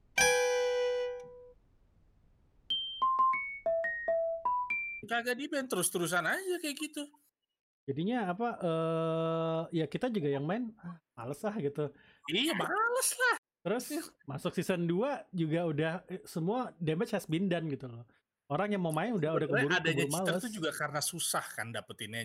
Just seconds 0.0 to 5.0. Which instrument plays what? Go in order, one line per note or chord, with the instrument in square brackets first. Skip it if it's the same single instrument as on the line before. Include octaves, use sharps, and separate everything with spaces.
[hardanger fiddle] B4 [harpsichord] G5 G#5
[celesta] G7
C6
C6
C#7
E5
A#6
E5
B5
D7